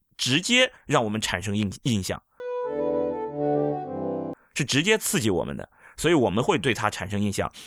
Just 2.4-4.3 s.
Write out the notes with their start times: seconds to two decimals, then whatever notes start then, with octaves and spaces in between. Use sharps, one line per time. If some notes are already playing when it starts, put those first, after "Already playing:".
Already playing: B4
2.64 E2 D3 A4
2.78 B4
2.93 B4
3.08 A4
3.23 D2 D3
3.38 F#4
3.53 G4
3.67 F#4
3.82 G2 E3 C4